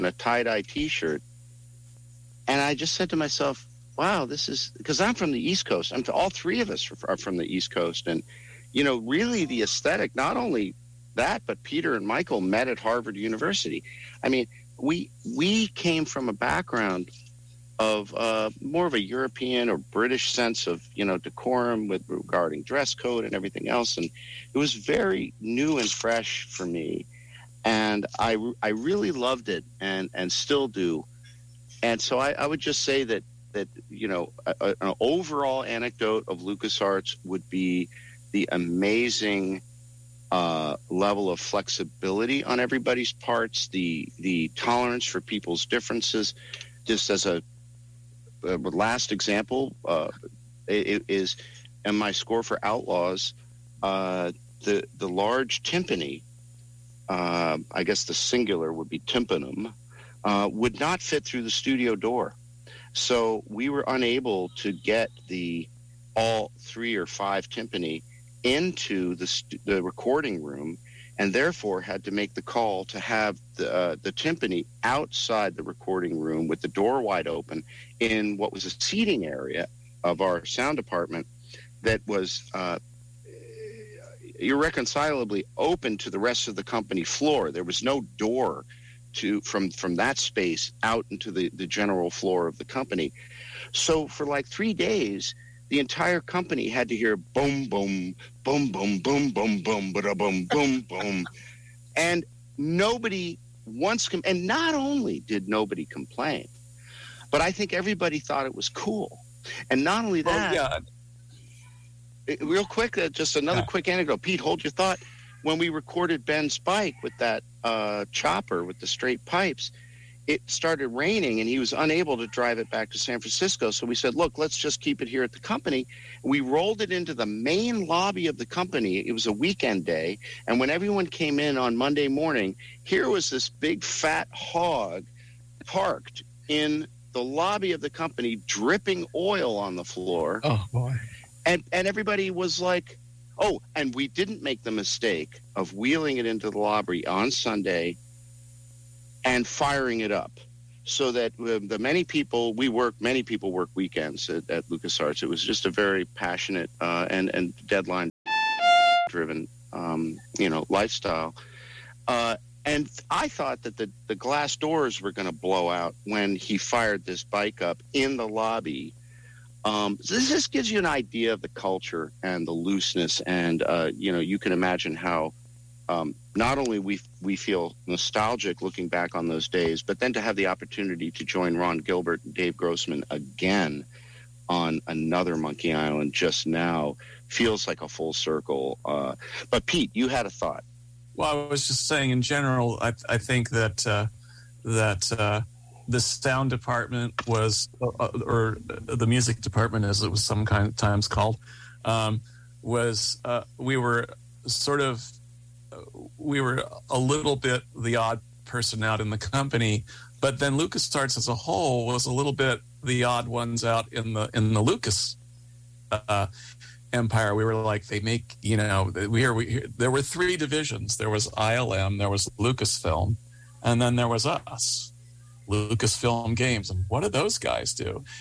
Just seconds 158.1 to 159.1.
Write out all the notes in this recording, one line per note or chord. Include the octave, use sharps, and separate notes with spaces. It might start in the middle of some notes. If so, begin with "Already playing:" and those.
A5
F5